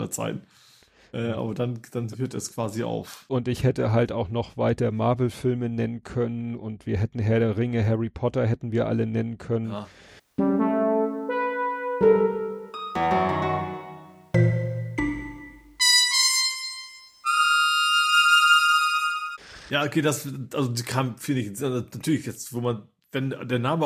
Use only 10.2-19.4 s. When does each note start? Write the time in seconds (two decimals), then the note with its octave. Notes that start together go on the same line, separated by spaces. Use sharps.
10.38 G3 C#4
10.59 A3
11.29 B4
12.01 G3 A4 A#4
12.74 D#6
12.95 E2
13.11 F#2
13.29 D#3
13.42 F#4
14.34 A#2 E3 C5 B6
14.98 G1 D4 B6
15.81 B5
16.13 C6
17.26 D#6 F6